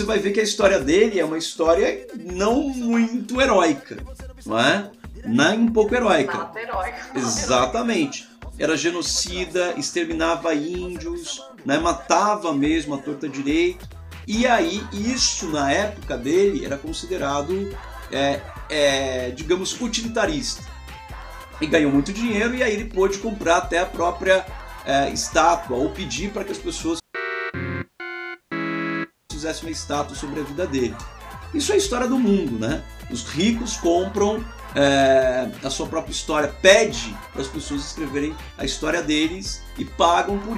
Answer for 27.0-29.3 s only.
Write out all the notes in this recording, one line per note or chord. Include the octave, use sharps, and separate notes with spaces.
F#4 G4 A#4 E5
F#2 C3 F3
F4 F#5
E3 G#3 C#4 E4